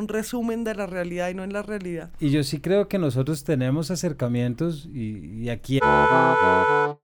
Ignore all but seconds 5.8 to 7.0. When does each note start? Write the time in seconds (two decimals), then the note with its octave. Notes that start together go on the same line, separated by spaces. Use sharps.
5.81 D2 A4 B4
6.09 C3 E3
6.39 F#2
6.68 D3